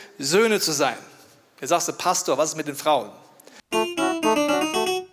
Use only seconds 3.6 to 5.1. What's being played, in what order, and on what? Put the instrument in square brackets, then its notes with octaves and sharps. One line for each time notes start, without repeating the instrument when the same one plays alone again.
[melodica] A3 [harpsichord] F4
[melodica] C#4 F#4 [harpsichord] E4
[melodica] A3 [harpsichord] D#4
[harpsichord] D4
[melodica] C#4 [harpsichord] D4
[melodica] F#4
[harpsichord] D#4
[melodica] A3 [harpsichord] F#4
[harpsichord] F#4